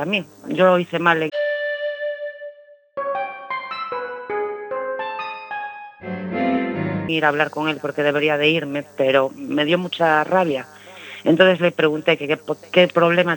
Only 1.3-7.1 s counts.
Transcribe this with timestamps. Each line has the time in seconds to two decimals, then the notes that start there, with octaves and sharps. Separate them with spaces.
1.33 D5
2.97 C#5
3.15 G5
3.50 C6
3.71 E6
3.92 B4
4.30 G#4
4.71 C5
4.99 A5
5.19 D#6
5.51 G#5
6.00 G2 F#3 A3 C5
6.31 G3 A3 B3 C4 F4 A4
6.72 G#2 D#3 F#3 G3 F4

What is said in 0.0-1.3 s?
mí. Yo hice mal en